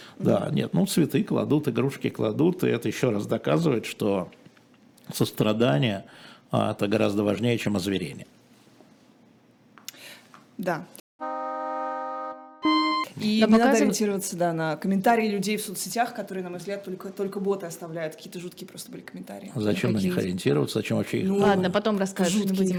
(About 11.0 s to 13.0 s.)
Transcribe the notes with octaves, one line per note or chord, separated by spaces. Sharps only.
C4 D#4
D#4 C6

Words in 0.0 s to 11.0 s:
Да, нет, ну, цветы кладут, игрушки кладут, и это еще раз доказывает, что сострадание а, это гораздо важнее, чем озверение. Да.